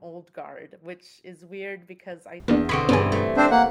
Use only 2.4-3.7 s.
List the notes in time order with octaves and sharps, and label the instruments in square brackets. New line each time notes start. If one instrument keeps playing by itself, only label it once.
[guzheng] E2 [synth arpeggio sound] A#3 B3 D4
[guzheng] B2 D3 C4 [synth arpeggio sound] B5 C#6
[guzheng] G2 E3 [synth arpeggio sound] B3 C#4 G#4
[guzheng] A3
[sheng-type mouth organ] C4 D4 C5
A#3 F#5